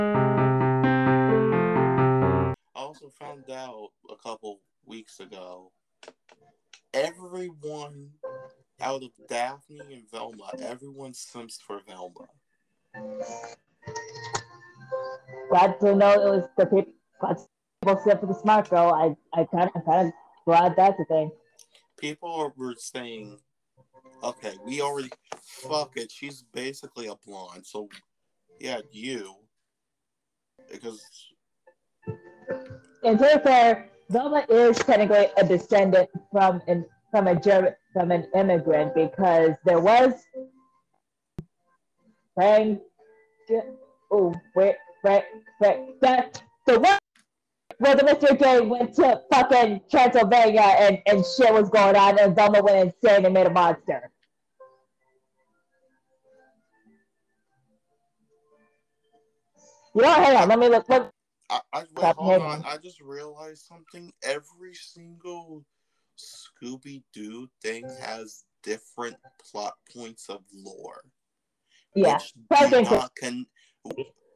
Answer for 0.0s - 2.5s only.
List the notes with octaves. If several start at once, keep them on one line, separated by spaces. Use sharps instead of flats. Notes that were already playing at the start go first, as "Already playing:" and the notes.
Already playing: G#3
C3
C3
C3
C4
C3
A3
F3
C3
C3
F#2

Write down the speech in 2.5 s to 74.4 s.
I also found out a couple weeks ago. Everyone out of Daphne and Velma, everyone simps for Velma. Glad to know it was the people people sit for the smart girl. I I kinda kinda glad that's a thing. People were saying, "Okay, we already fuck it. She's basically a blonde, so yeah, you." Because And to be fair, Velma is technically a descendant from an from a German from an immigrant because there was Frank oh wait wait wait that the one where the Mr. J went to fucking Transylvania and, and shit was going on and Velma went insane and made a monster. You know, hang on, let me look. Let, I, I wait, hold on. I just realized something. Every single Scooby Doo thing has different plot points of lore. Yeah, do not con-